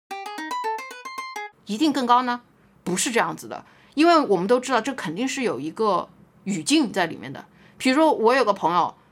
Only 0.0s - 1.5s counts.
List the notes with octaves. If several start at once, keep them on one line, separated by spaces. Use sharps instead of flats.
G4
G#4
D#4
B5
A4
C5
B4
C6
C6
G#4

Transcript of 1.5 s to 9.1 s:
一定更高呢？不是这样子的，因为我们都知道这肯定是有一个语境在里面的。比如说我有个朋友，